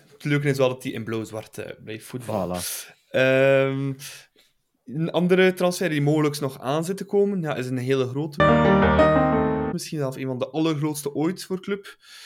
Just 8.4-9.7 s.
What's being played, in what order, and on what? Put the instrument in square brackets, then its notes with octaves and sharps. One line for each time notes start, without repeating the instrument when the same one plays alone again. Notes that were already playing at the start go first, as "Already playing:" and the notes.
Already playing: [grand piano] D#2 D#3 G3 D5
A#3
G3
D#2
D#3 D#5
C4
A3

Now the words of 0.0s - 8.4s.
Het leuke is wel dat hij in blauw-zwart uh, blijft voetballen. Voilà. Um, een andere transfer die mogelijk nog aan zit te komen, ja, is een hele grote,